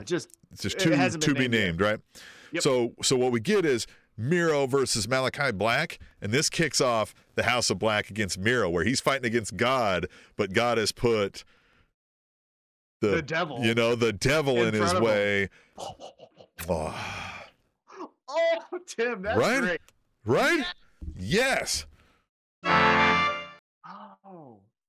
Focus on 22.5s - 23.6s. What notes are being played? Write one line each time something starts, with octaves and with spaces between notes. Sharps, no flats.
F2 D3 F3 A3 C#5 E5
D5 F5